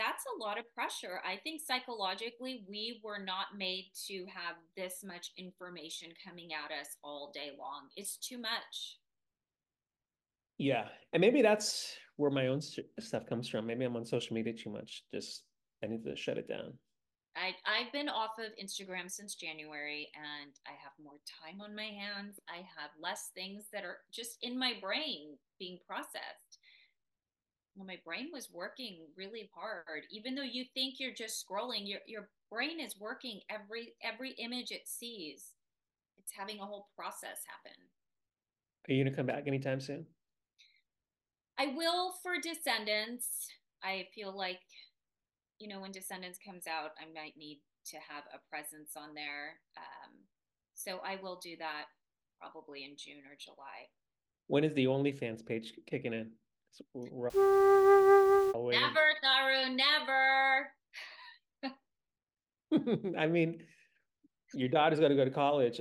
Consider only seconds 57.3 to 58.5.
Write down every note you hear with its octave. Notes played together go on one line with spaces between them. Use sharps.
G4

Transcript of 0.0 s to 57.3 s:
that's a lot of pressure. I think psychologically, we were not made to have this much information coming at us all day long. It's too much. Yeah, and maybe that's where my own stuff comes from. Maybe I'm on social media too much. Just I need to shut it down. I, I've been off of Instagram since January and I have more time on my hands. I have less things that are just in my brain being processed. Well, my brain was working really hard. Even though you think you're just scrolling, your your brain is working every every image it sees. It's having a whole process happen. Are you gonna come back anytime soon? I will for Descendants. I feel like, you know, when Descendants comes out, I might need to have a presence on there. Um, so I will do that probably in June or July. When is the OnlyFans page kicking in? We're